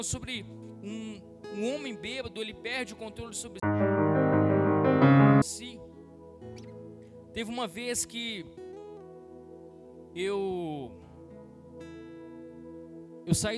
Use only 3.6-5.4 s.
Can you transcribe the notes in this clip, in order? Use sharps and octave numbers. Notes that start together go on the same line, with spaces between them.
G#2
G3
D#3
C4
G#2
G3
D#3
C4
C#3
G#3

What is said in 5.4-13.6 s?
si. Teve uma vez que eu eu saí